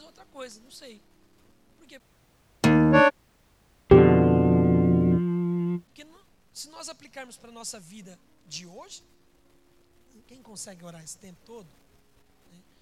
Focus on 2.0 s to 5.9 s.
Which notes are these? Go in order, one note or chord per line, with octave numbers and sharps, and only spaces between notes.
D#2
D4 C#5
F2 B2 D3 F3 G4